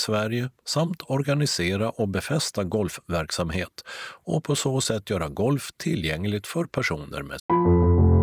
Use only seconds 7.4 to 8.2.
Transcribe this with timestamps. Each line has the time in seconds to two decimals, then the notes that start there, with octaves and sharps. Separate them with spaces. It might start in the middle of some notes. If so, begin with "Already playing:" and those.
7.50 F3 B5
7.65 F2
7.82 F2
7.98 F1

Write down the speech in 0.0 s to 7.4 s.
Sverige samt organisera och befästa golfverksamhet och på så sätt göra golf tillgängligt för personer med